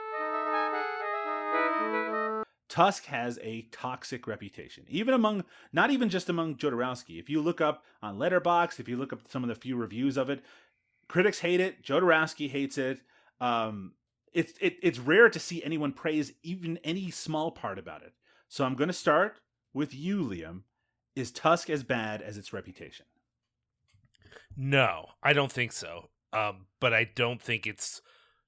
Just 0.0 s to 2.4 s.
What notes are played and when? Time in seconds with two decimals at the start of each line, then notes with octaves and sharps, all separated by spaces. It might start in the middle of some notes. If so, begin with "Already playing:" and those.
Already playing: A4
0.13 D#5
0.19 D#4
0.33 E5
0.46 A4
0.53 G#5
0.72 G#4 F#5
0.99 G#4 D#5
1.13 E5
1.25 D#4
1.52 E4 B4
1.72 D#5
1.79 A3
1.93 B4
2.06 A3
2.12 D#5